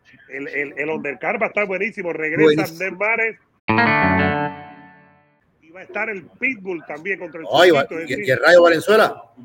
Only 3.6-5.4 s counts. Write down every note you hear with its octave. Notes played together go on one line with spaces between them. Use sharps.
A2
A#3
D3 A3
F#2
D3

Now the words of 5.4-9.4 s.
y va a estar el Pitbull también contra el Ay, chiquito, y, y, el Rayo Valenzuela.